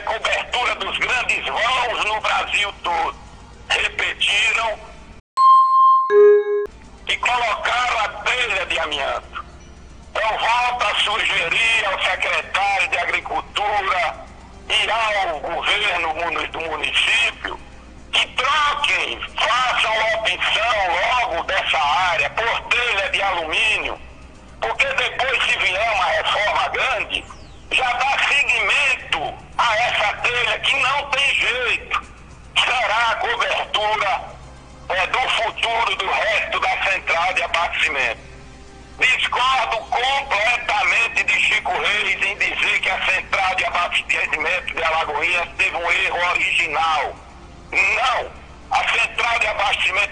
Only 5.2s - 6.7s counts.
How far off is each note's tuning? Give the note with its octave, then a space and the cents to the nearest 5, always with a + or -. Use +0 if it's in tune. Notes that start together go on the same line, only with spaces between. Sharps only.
C6 +15
G#4 -10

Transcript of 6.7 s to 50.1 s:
e colocaram a telha de amianto. Então volta a sugerir ao secretário de Agricultura e ao governo do município que troquem, façam opção logo dessa área por telha de alumínio, porque depois se vier uma reforma grande, já dá seguimento a essa telha que não tem jeito. Será a cobertura é, do futuro do resto da central de abastecimento. Discordo completamente de Chico Reis em dizer que a central de abastecimento de Alagoinhas teve um erro original. Não! A central de abastecimento